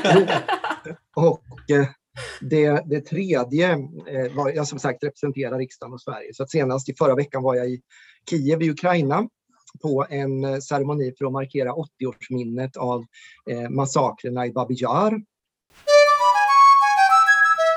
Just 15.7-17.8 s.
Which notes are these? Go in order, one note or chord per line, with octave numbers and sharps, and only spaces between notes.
D5
D6
B5
G#5
C#6
G#5
G5
E6
G#6
E6
E5